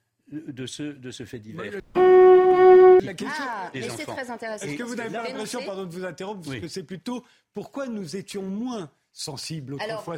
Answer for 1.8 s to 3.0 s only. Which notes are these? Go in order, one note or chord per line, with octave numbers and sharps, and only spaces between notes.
F#4
F#4